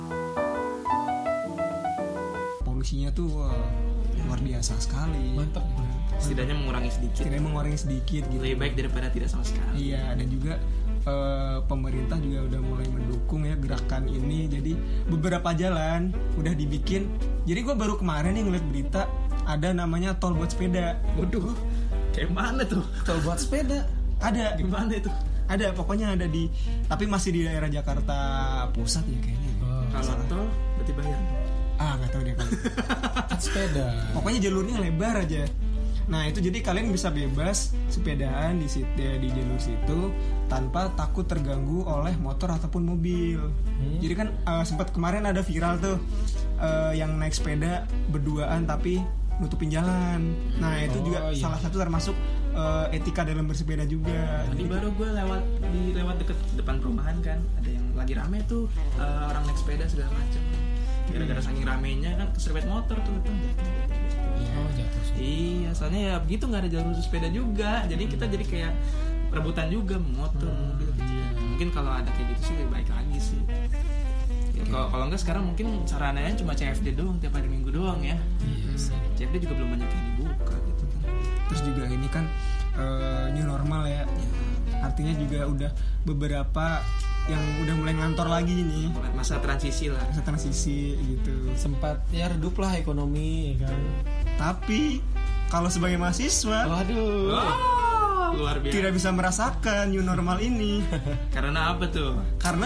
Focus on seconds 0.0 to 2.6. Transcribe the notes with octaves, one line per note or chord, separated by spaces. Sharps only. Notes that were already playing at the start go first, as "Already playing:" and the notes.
Already playing: E2 E3 B3
B4
D2 D3 B3 D5
B4
B5
B2 B3 D4 A5
F#5
E5
F#2 E3 D4
E5
E5
F#5
E2 D3 F#3 D4 D5
B4
B4